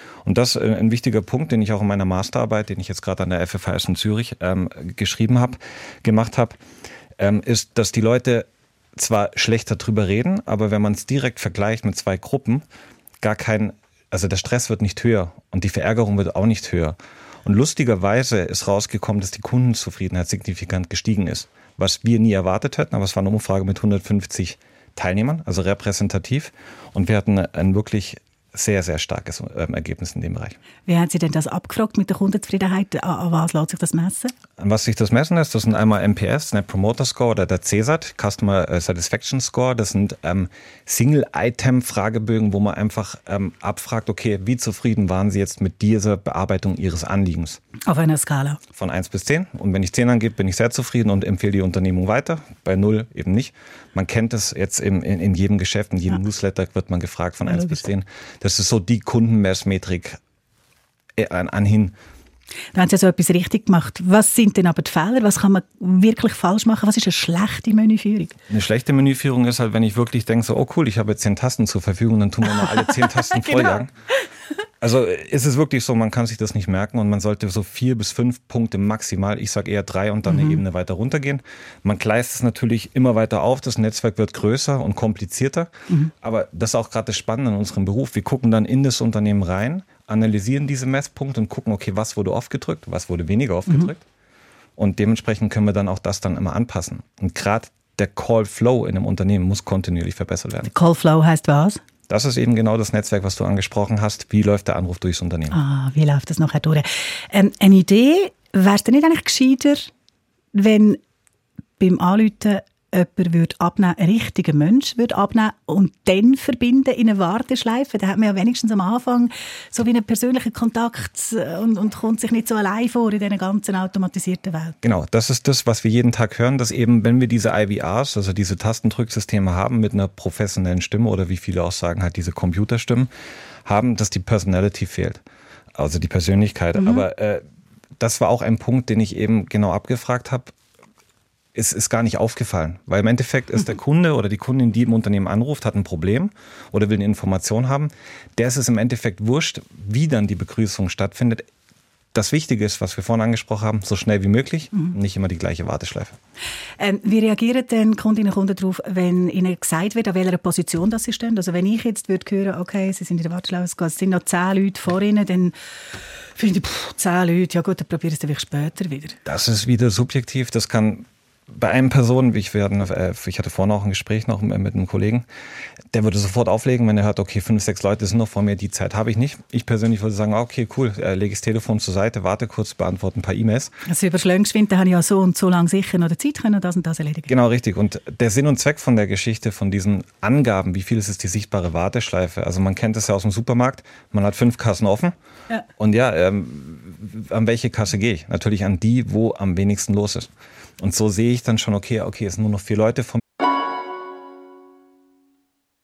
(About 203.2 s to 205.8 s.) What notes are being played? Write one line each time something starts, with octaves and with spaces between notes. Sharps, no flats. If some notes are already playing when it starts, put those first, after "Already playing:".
C#4 F#4 F5 B5